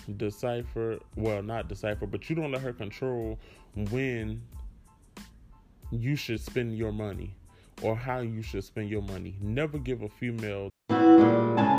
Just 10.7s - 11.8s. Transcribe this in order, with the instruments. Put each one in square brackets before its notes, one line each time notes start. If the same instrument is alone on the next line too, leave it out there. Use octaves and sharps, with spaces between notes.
[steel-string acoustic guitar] E3 C4 E4 F#4
A#2 G3 G#3
G#2 C#3 G#3 G#5 A5